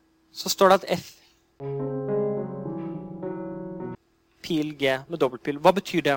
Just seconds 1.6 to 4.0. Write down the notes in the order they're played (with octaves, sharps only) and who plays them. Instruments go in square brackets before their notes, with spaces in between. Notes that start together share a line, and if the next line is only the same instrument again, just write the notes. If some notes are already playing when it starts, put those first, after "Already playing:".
Already playing: [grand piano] C#3
C4
[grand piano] G3 [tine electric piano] G#3
[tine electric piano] F#3 [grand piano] G3
[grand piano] E3
E3
[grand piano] E3 [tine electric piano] F#3
[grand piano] E3
[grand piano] B2 [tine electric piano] F#3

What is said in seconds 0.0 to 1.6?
så står det at F